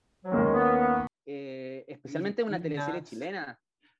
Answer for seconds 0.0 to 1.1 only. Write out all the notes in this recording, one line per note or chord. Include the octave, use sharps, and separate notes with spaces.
F#3
D#2 D#3 G#3 A#3 C#4
B3
B3